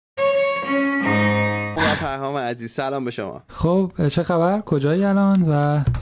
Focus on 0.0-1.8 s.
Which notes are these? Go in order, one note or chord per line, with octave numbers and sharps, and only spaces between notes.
C#5
C#4
G#2 D#4